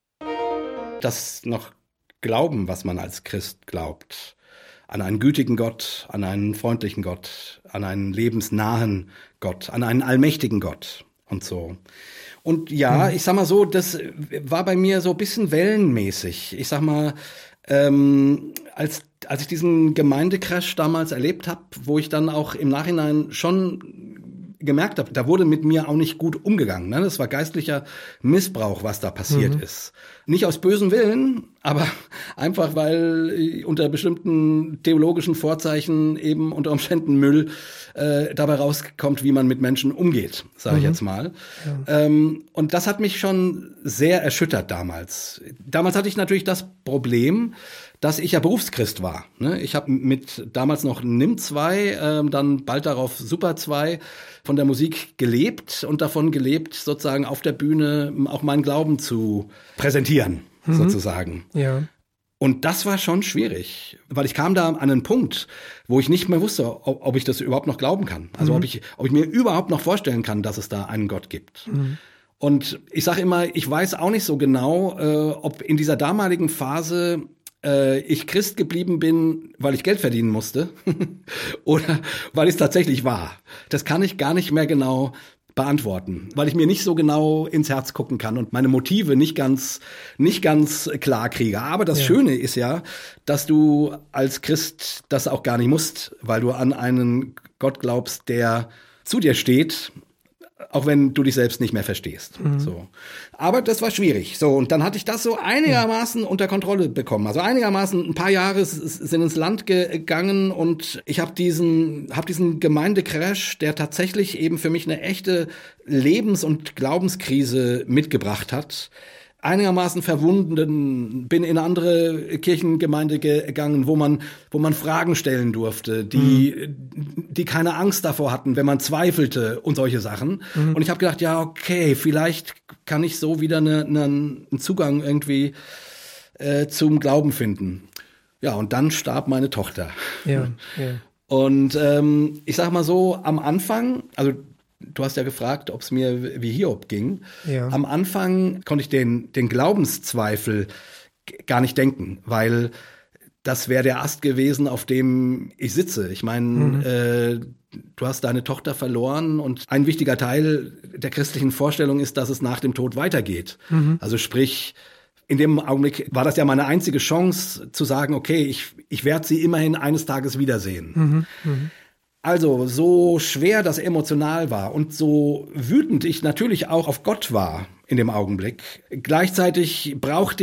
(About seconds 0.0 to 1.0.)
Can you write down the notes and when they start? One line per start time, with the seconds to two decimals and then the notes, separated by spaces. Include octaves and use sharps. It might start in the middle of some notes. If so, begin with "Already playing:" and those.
0.21 D#4
0.26 F4 A#4
0.39 F4
0.51 D#4
0.63 C4
0.76 A#3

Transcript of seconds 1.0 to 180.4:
das noch glauben, was man als Christ glaubt. An einen gütigen Gott, an einen freundlichen Gott, an einen lebensnahen Gott, an einen allmächtigen Gott und so. Und ja, mhm. ich sag mal so, das war bei mir so ein bisschen wellenmäßig. Ich sag mal, ähm, als, als ich diesen Gemeindecrash damals erlebt habe, wo ich dann auch im Nachhinein schon gemerkt habe, da wurde mit mir auch nicht gut umgegangen. Ne? Das war geistlicher Missbrauch, was da passiert mhm. ist. Nicht aus bösem Willen, aber einfach, weil unter bestimmten theologischen Vorzeichen eben unter Umständen Müll äh, dabei rauskommt, wie man mit Menschen umgeht, sage ich mhm. jetzt mal. Ja. Ähm, und das hat mich schon sehr erschüttert damals. Damals hatte ich natürlich das Problem, dass ich ja Berufschrist war. Ne? Ich habe mit damals noch NIM 2, ähm, dann bald darauf Super 2 von der Musik gelebt und davon gelebt, sozusagen auf der Bühne auch meinen Glauben zu präsentieren, mhm. sozusagen. Ja. Und das war schon schwierig, weil ich kam da an einen Punkt, wo ich nicht mehr wusste, ob, ob ich das überhaupt noch glauben kann. Also mhm. ob ich, ob ich mir überhaupt noch vorstellen kann, dass es da einen Gott gibt. Mhm. Und ich sage immer, ich weiß auch nicht so genau, äh, ob in dieser damaligen Phase äh, ich Christ geblieben bin, weil ich Geld verdienen musste oder weil es tatsächlich war. Das kann ich gar nicht mehr genau beantworten, weil ich mir nicht so genau ins Herz gucken kann und meine Motive nicht ganz nicht ganz klar kriege. Aber das ja. Schöne ist ja, dass du als Christ das auch gar nicht musst, weil du an einen Gott glaubst, der zu dir steht auch wenn du dich selbst nicht mehr verstehst. Mhm. So. Aber das war schwierig. So, und dann hatte ich das so einigermaßen ja. unter Kontrolle bekommen. Also einigermaßen ein paar Jahre sind ins Land gegangen und ich habe diesen, hab diesen Gemeindecrash, der tatsächlich eben für mich eine echte Lebens- und Glaubenskrise mitgebracht hat einigermaßen verwunden, bin in andere Kirchengemeinde gegangen, wo man, wo man Fragen stellen durfte, die, mhm. die keine Angst davor hatten, wenn man zweifelte und solche Sachen. Mhm. Und ich habe gedacht, ja, okay, vielleicht kann ich so wieder eine, eine, einen Zugang irgendwie äh, zum Glauben finden. Ja, und dann starb meine Tochter. Ja, ja. Und ähm, ich sag mal so, am Anfang, also Du hast ja gefragt, ob es mir wie Hiob ging. Ja. Am Anfang konnte ich den, den Glaubenszweifel gar nicht denken, weil das wäre der Ast gewesen, auf dem ich sitze. Ich meine, mhm. äh, du hast deine Tochter verloren und ein wichtiger Teil der christlichen Vorstellung ist, dass es nach dem Tod weitergeht. Mhm. Also sprich, in dem Augenblick war das ja meine einzige Chance zu sagen, okay, ich, ich werde sie immerhin eines Tages wiedersehen. Mhm. Also, so schwer das emotional war und so wütend ich natürlich auch auf Gott war in dem Augenblick, gleichzeitig brauchte